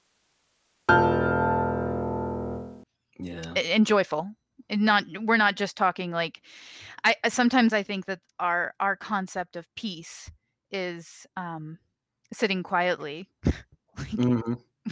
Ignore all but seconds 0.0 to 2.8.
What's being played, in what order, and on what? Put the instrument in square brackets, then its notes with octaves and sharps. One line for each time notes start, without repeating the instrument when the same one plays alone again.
[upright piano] E1 F4 A5 F6 G6